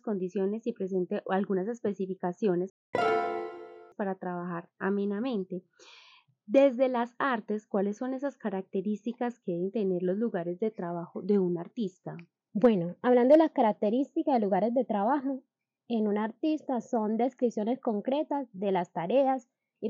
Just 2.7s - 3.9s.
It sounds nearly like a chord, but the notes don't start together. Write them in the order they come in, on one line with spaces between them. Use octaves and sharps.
B4 F5 A4 G5 F4